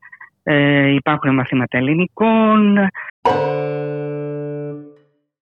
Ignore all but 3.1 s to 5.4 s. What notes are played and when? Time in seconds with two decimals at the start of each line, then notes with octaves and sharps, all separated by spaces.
3.25 D3 C5 F#5 B5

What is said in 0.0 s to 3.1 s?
ε, υπάρχουν μαθήματα ελληνικών,